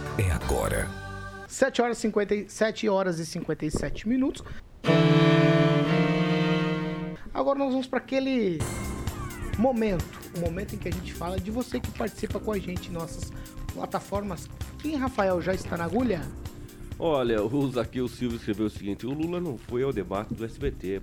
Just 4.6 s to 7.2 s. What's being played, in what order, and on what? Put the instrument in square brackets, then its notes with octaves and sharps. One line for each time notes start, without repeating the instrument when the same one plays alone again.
[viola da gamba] D3 E3
D#3 F3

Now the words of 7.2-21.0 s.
Agora nós vamos para aquele momento, o momento em que a gente fala de você que participa com a gente em nossas plataformas. Kim Rafael já está na agulha? Olha, o Zaqueu Silva escreveu o seguinte: o Lula não foi ao debate do SBT,